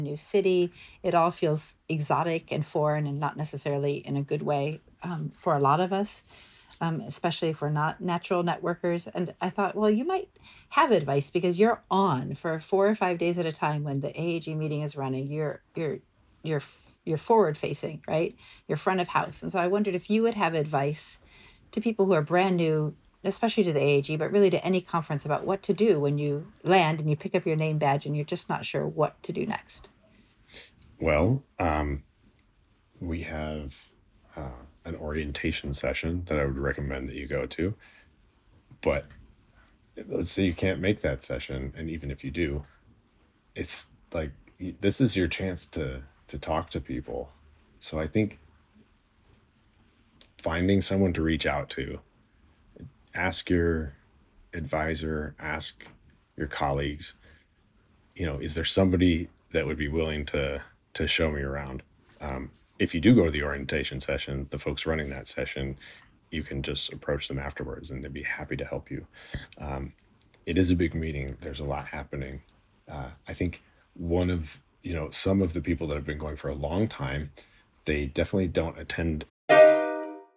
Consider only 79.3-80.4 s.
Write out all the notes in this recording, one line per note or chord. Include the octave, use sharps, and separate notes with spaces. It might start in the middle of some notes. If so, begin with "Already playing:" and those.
D#4 G4 B4 D#5 F5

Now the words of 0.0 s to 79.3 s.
new city it all feels exotic and foreign and not necessarily in a good way um, for a lot of us um, especially if we're not natural networkers. And i thought well you might have advice because you're on for four or five days at a time when the aag meeting is running. You're you're you're you're forward facing right? You're front of house. And so i wondered if you would have advice to people who are brand new especially to the AAG, but really to any conference about what to do when you land and you pick up your name badge and you're just not sure what to do next? Well, um, we have uh, an orientation session that I would recommend that you go to. But let's say you can't make that session, and even if you do, it's like this is your chance to to talk to people. So I think finding someone to reach out to ask your advisor, ask your colleagues, you know, is there somebody that would be willing to to show me around? Um, if you do go to the orientation session, the folks running that session, you can just approach them afterwards, and they'd be happy to help you. Um, it is a big meeting. There's a lot happening. Uh, I think one of you know some of the people that have been going for a long time, they definitely don't attend